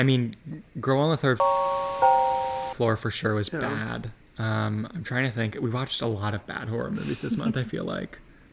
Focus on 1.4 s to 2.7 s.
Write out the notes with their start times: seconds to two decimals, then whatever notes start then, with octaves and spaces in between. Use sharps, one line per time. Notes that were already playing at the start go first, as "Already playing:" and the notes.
Already playing: C#5 G5 A#5 C#6
2.02 C5 G5 A#5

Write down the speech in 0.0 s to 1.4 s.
mean, Girl on the Third